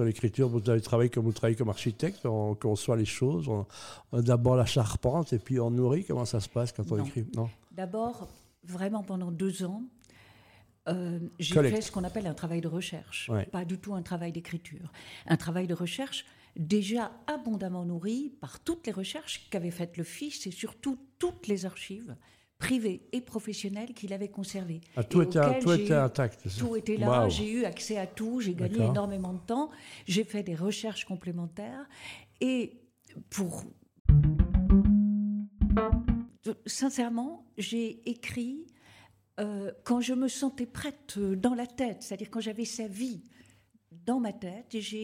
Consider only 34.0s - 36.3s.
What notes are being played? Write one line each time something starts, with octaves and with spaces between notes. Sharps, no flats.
D3
D#3
F3
F#3
G3
G#3
A3
G#3
A3
A#3
A#3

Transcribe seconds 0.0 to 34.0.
dans l'écriture? Vous avez travaillé comme vous travaillez comme architecte, on conçoit les choses, on, d'abord la charpente et puis on nourrit. Comment ça se passe quand on écrit? Non. D'abord, vraiment pendant deux ans, euh, j'ai fait ce qu'on appelle un travail de recherche, pas du tout un travail d'écriture. Un travail de recherche déjà abondamment nourri par toutes les recherches qu'avait faites le fils et surtout toutes les archives privées et professionnelles qu'il avait conservées. Ah, tout, était, tout était, intact. Tout était là, j'ai eu accès à tout, j'ai gagné énormément de temps, j'ai fait des recherches complémentaires et pour